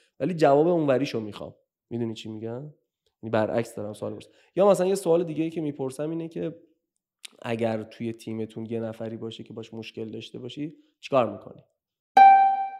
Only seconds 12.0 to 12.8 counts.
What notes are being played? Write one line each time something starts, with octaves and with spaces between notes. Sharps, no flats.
G5